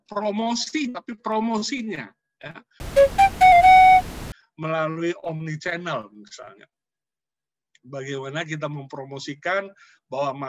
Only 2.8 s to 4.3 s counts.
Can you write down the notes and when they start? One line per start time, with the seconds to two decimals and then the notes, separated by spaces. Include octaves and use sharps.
2.96 C#5
3.18 G5
3.41 F#5
3.52 F5
3.63 F#5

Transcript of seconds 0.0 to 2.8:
promosi tapi promosinya ya,